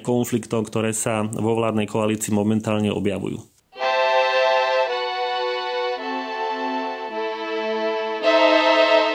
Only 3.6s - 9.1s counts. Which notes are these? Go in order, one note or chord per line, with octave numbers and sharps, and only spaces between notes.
G4 C5 E5 A5
F#4 B4 F#5 A5
C4 F#4 A4 E5 A5
A3 E4 A4
D#4 A4 C5 E5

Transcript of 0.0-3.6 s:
konfliktov, ktoré sa vo vládnej koalícii momentálne objavujú.